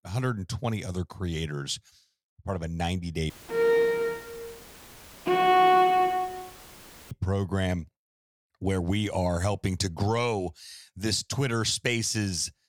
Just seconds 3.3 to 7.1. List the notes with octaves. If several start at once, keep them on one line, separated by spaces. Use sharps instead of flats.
A#4
F#4